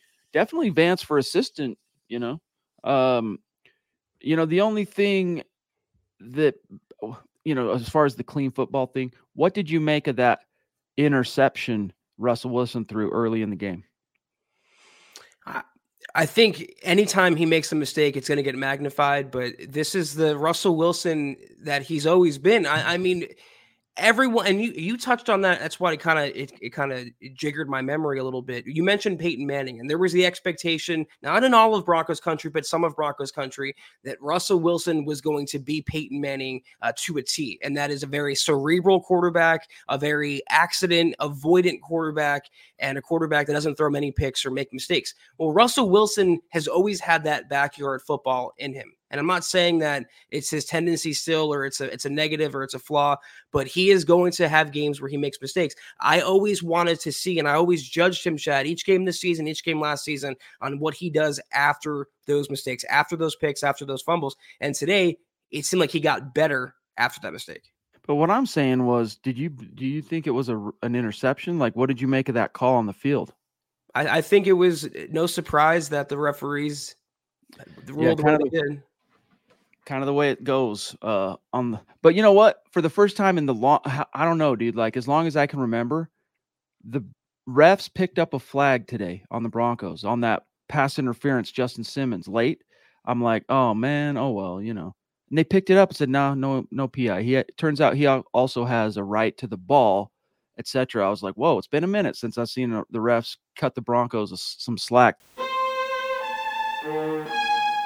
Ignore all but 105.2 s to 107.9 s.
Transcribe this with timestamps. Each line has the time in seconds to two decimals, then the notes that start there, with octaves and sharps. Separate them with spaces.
105.39 C5
106.24 A5
106.86 D#3
107.30 G#5